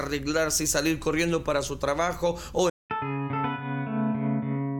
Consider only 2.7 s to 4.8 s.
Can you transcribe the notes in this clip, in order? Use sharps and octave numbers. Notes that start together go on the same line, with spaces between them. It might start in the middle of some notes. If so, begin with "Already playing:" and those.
A4
C#3 G#4
C#3 A4
B3 B4
C#3
A3
C#3
C#3